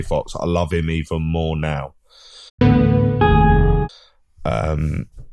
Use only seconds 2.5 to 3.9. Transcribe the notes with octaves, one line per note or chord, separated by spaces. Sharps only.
A1 D2 A2 D3 B3 B4
F1 D#2 G#4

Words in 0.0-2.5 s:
Fox. I love him even more now.